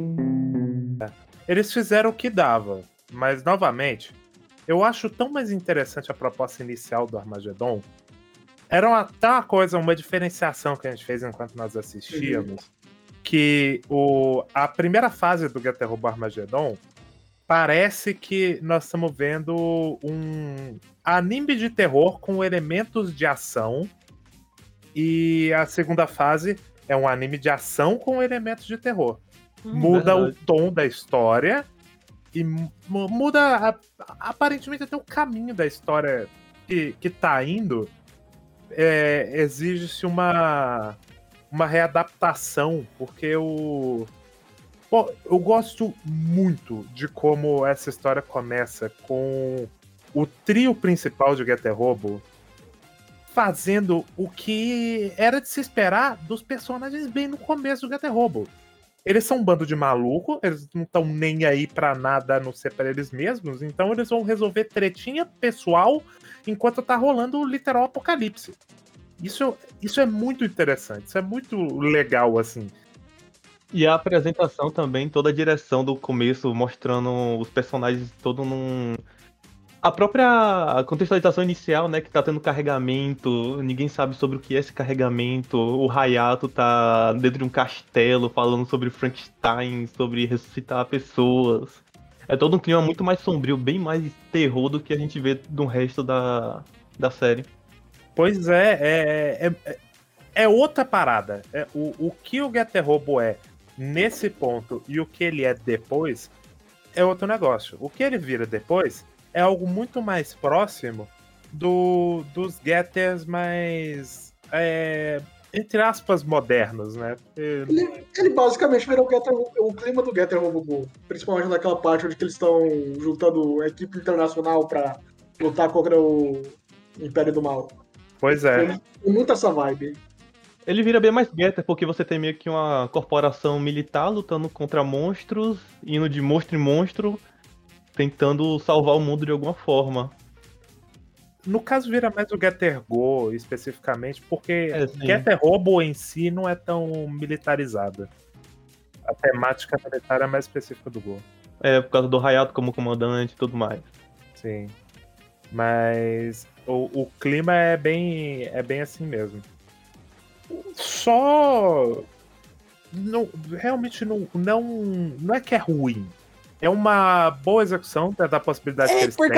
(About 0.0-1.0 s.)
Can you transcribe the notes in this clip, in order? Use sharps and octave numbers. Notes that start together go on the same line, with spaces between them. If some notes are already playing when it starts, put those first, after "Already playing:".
Already playing: E3
C3
B2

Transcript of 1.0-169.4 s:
Eles fizeram o que dava, mas novamente, eu acho tão mais interessante a proposta inicial do Armageddon. Era uma, até uma coisa, uma diferenciação que a gente fez enquanto nós assistíamos. Que o, a primeira fase do Getter Robo Armageddon parece que nós estamos vendo um anime de terror com elementos de ação. E a segunda fase é um anime de ação com elementos de terror muda o verdade. tom da história e mu- muda a- aparentemente até o caminho da história que, que tá indo. É, Exige-se uma, uma readaptação, porque o. Pô, eu gosto muito de como essa história começa com o trio principal de Getter Robo fazendo o que era de se esperar dos personagens bem no começo do Getter Robo. Eles são um bando de maluco, eles não estão nem aí pra nada a não ser pra eles mesmos, então eles vão resolver tretinha pessoal enquanto tá rolando o literal apocalipse. Isso, isso é muito interessante, isso é muito legal, assim. E a apresentação também, toda a direção do começo, mostrando os personagens todo num. A própria contextualização inicial, né, que tá tendo carregamento, ninguém sabe sobre o que é esse carregamento. O Hayato tá dentro de um castelo falando sobre Frankenstein, sobre ressuscitar pessoas. É todo um clima muito mais sombrio, bem mais terror do que a gente vê no resto da, da série. Pois é, é, é, é, é outra parada. É, o, o que o Getter Robo é nesse ponto e o que ele é depois é outro negócio. O que ele vira depois é algo muito mais próximo do, dos Getters mais. é, entre aspas, modernos, né? Ele, ele basicamente virou o, Getter, o clima do Getter Robobo. Principalmente naquela parte onde que eles estão juntando a equipe internacional pra lutar contra o Império do Mal. Pois é. Tem, tem muito essa vibe. Ele vira bem mais Getter, porque você tem meio que uma corporação militar lutando contra monstros, indo de monstro em monstro, tentando salvar o mundo de alguma forma. No caso, vira mais o Getter Go especificamente, porque É, sim. Getter Robo em si não é tão militarizada. A temática militar é mais específica do Go. É, por causa do Hayato como comandante e tudo mais. Sim. Mas o, o clima é bem, é bem assim mesmo. Só. Não, realmente não, não, não é que é ruim. É uma boa execução da, da possibilidade que É eles por têm.